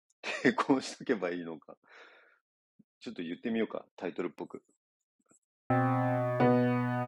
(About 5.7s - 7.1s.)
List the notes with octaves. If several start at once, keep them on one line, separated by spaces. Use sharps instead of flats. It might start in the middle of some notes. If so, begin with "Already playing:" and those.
Already playing: B2 C4
B2 B3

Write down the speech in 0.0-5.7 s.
抵抗しとけばいいのか。ちょっと言ってみようか、タイトルっぽく。